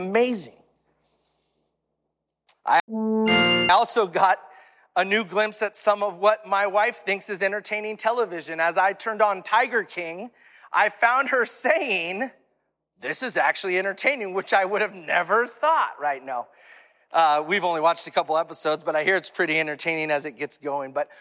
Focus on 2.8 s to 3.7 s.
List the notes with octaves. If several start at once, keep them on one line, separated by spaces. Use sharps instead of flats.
A3
D#2 A#2 F3 F6 C7